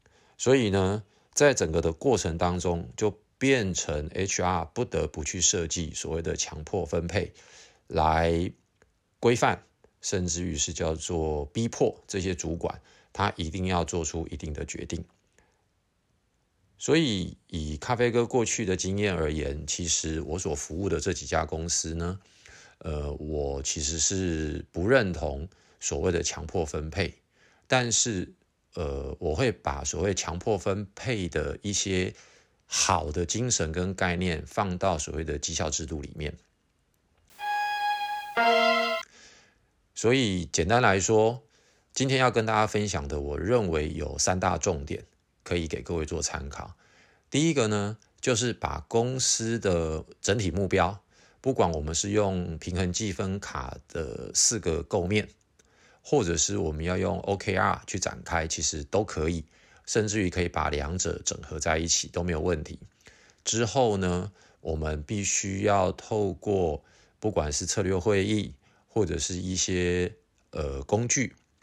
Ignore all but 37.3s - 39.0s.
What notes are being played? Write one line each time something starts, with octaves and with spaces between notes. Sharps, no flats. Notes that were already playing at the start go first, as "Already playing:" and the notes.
G#5
A#3 E5 F5 C6